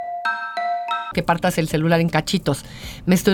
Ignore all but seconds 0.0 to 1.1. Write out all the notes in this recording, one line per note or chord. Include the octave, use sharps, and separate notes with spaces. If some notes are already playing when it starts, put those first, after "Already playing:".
Already playing: F5
A#5 E6 G6
F5
A#5 E6 G6